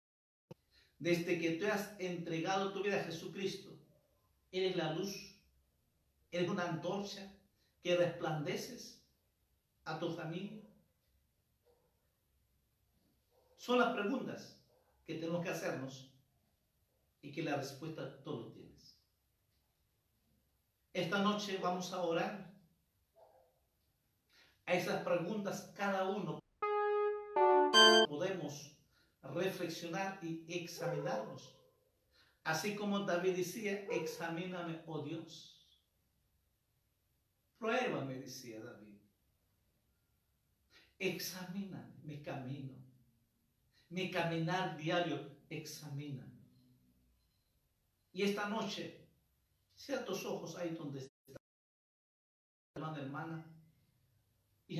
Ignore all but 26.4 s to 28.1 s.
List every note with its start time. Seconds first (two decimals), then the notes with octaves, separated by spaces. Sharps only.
26.62 G#4
27.36 D4 F#4
27.74 A3 F4 G6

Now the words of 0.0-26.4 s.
Desde que tú has entregado tu vida a Jesucristo, eres la luz, eres una antorcha que resplandeces a tu familia. Son las preguntas que tenemos que hacernos y que la respuesta todos tienes. Esta noche vamos a orar. A esas preguntas cada uno